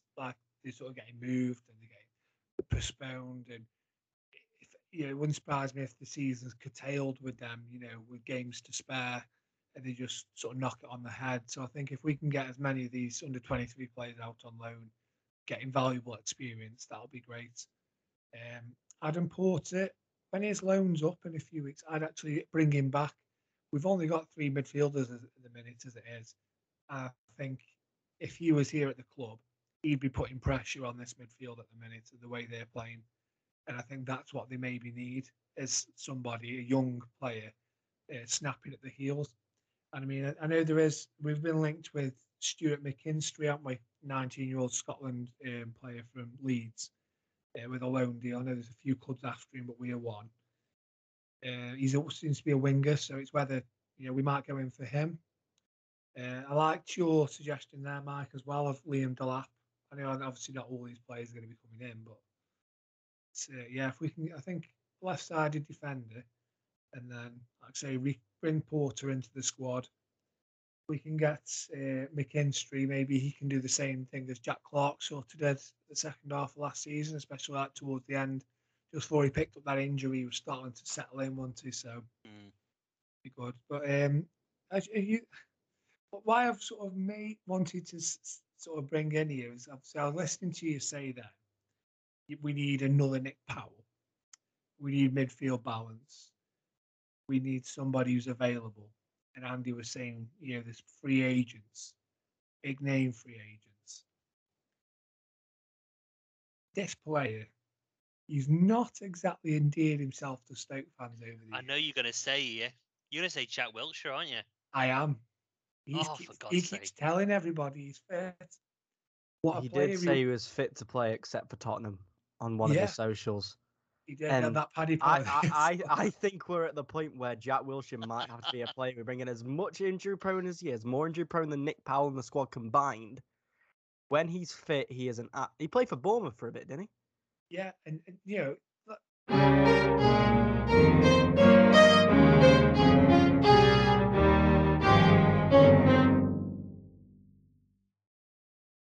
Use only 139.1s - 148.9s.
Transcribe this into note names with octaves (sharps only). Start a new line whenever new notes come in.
C#2 C#3 G3 G#4
A#4
C2 A#2 G#3 G#4
G1 F2 D#3 A#4
C5
G2 F3 A#3 C#5
D#5
D#2 C#3 G#3
C5
G1 F2 C#3 G#4
F4
C2 A#2 G3 G#4
D#2 D#3 G3
G#1 G2 F3 G#3 G4
G1 F2 D#3 C#4
C4